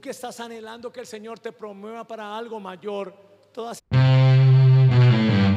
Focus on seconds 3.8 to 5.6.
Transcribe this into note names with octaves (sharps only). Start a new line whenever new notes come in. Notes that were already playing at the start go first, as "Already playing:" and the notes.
C3
B2
A2
G2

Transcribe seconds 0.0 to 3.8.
que estás anhelando que el Señor te promueva para algo mayor, todas